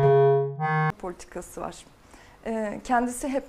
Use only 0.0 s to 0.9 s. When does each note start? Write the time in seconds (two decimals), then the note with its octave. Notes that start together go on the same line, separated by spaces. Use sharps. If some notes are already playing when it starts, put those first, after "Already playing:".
Already playing: C#3
0.58 D#3